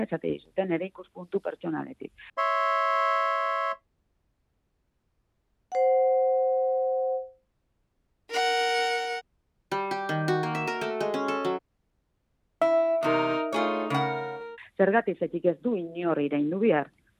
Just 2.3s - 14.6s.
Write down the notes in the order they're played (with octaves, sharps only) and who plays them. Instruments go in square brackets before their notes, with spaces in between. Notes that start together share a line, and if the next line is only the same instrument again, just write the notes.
[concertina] C#5 E5 C6
[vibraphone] C5 F#5
[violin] A#4 F#5
[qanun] G3
G4
D#3
F#4
A#3
E5
A#4
A3
G#3
C#4
A4
F#3
[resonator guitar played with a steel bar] E4 [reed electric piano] E5
[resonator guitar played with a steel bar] E2 C3 [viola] D#4 A#4
[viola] A3 D#4 [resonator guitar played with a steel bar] F4 G#4 C#5
[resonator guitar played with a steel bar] C#3 F#5 [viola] A#4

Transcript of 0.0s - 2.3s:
esate dizuten, ere ikuspuntu pertsonaletik.